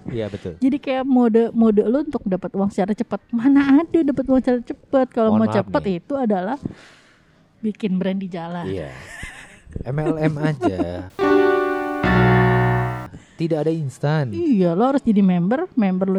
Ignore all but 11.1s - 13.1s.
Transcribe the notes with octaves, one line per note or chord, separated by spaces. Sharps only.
D4 F#4 G4
B1 F#4 A6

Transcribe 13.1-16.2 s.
Tidak ada instan. Iya, lo harus jadi member, member lo